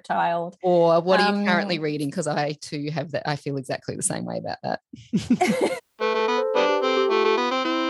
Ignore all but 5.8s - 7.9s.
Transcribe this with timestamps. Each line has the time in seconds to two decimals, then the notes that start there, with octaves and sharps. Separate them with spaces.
6.01 A3 B4
6.15 A3
6.20 A4
6.28 B3
6.38 C5
6.56 G3 B3 D4 B4
6.69 G4
6.83 C4 A4
6.97 G4
7.10 A3 F4
7.25 A3
7.37 B3
7.51 C4
7.65 C4 E4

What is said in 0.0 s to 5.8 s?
child. Or what are you um, currently reading? Because I too have that. I feel exactly the same way about that.